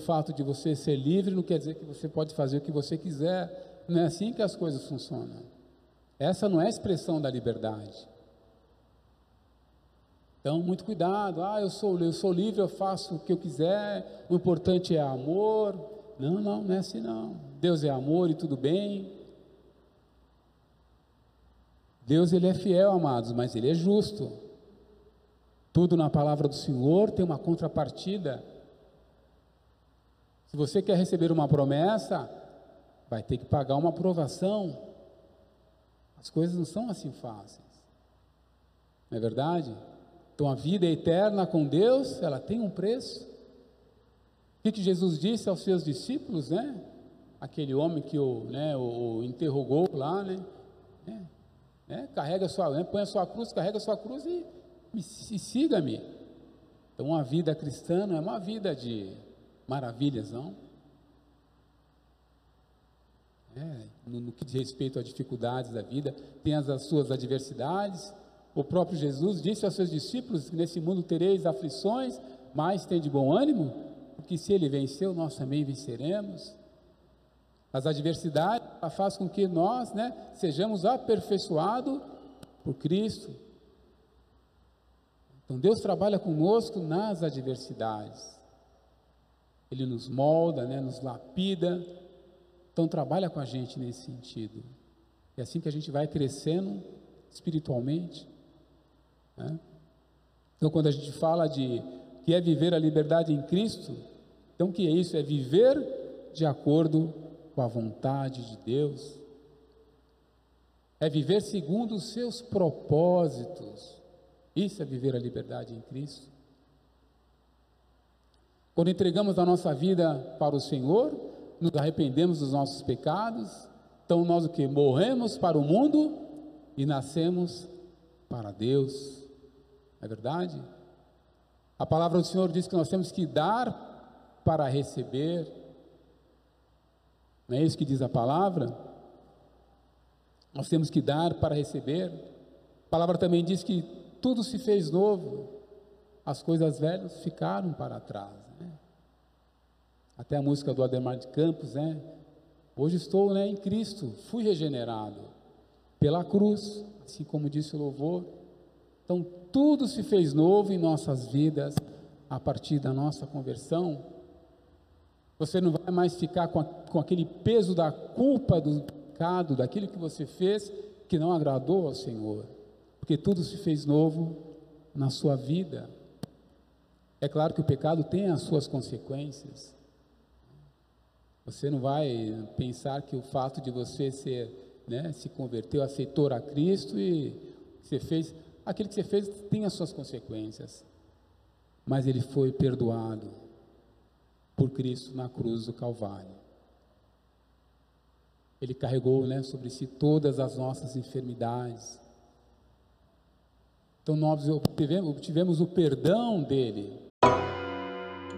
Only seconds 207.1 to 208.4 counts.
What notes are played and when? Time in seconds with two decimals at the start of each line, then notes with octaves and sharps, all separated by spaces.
207.23 F#2 C3 F4 F#4 B4 D#5 B5 C#6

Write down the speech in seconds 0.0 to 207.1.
fato de você ser livre não quer dizer que você pode fazer o que você quiser. Não é assim que as coisas funcionam. Essa não é a expressão da liberdade. Então, muito cuidado. Ah, eu sou, eu sou livre, eu faço o que eu quiser. O importante é amor. Não, não, não é assim não. Deus é amor e tudo bem. Deus ele é fiel, amados, mas ele é justo. Tudo na palavra do Senhor tem uma contrapartida. Se você quer receber uma promessa, vai ter que pagar uma aprovação. As coisas não são assim fáceis. Não é verdade? Então a vida eterna com Deus, ela tem um preço. O que, Jesus disse aos seus discípulos, né? Aquele homem que o, né, o, interrogou lá, né? É, né? Carrega sua, né? põe a sua cruz, carrega a sua cruz e, e, e siga-me. Então uma vida cristã não é uma vida de maravilhas, não. É, no, no, que diz respeito às dificuldades da vida, tem as, as, suas adversidades. O próprio Jesus disse aos seus discípulos que nesse mundo tereis aflições, mas tem de bom ânimo, porque se ele venceu, nós também venceremos. As adversidades faz com que nós né, sejamos aperfeiçoados por Cristo. Então Deus trabalha conosco nas adversidades. Ele nos molda, né, nos lapida. Então trabalha com a gente nesse sentido. É assim que a gente vai crescendo espiritualmente. Né? Então quando a gente fala de que é viver a liberdade em Cristo, então o que é isso? É viver de acordo com a vontade de Deus. É viver segundo os seus propósitos. Isso é viver a liberdade em Cristo. Quando entregamos a nossa vida para o Senhor, nos arrependemos dos nossos pecados, então nós o que? Morremos para o mundo e nascemos para Deus. É verdade? A palavra do Senhor diz que nós temos que dar para receber. Não é isso que diz a palavra? Nós temos que dar para receber. A palavra também diz que tudo se fez novo, as coisas velhas ficaram para trás. Até a música do Ademar de Campos, né? Hoje estou né, em Cristo, fui regenerado pela cruz, assim como disse o louvor. Então, tudo se fez novo em nossas vidas a partir da nossa conversão. Você não vai mais ficar com, a, com aquele peso da culpa do pecado, daquilo que você fez que não agradou ao Senhor, porque tudo se fez novo na sua vida. É claro que o pecado tem as suas consequências, você não vai pensar que o fato de você ser, né, se converteu, aceitou a Cristo e você fez, aquilo que você fez tem as suas consequências. Mas ele foi perdoado por Cristo na cruz do Calvário. Ele carregou, né, sobre si todas as nossas enfermidades. Então nós obtivemos, obtivemos o perdão dele